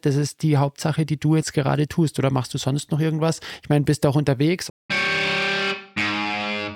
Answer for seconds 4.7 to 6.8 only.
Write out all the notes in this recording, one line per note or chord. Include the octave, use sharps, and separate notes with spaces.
G3 C#5
G#2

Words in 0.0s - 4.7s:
Das ist die Hauptsache, die du jetzt gerade tust. Oder machst du sonst noch irgendwas? Ich meine, bist du auch unterwegs